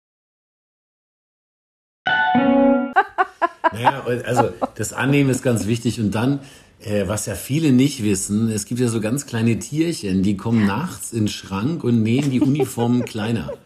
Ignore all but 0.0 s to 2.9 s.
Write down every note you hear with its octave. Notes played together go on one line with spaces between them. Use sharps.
F#5 A5
B3 C#4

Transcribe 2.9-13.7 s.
Naja, also das Annehmen ist ganz wichtig und dann äh, was ja viele nicht wissen, es gibt ja so ganz kleine Tierchen, die kommen nachts in den Schrank und nähen die Uniformen kleiner.